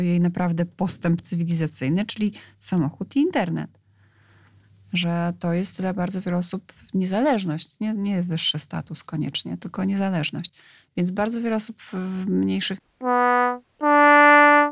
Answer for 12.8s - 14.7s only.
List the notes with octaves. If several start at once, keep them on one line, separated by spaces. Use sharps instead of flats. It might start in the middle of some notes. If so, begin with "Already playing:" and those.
B3
D4